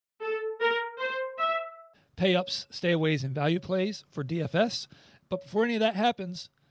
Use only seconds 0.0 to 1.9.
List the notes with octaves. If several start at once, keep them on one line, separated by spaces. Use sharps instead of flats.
A4
A#4
C5
E5